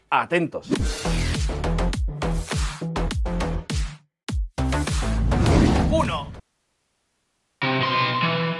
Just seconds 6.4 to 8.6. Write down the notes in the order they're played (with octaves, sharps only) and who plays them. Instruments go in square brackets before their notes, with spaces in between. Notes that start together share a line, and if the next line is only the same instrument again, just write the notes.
[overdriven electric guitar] C3
B2 C6
E3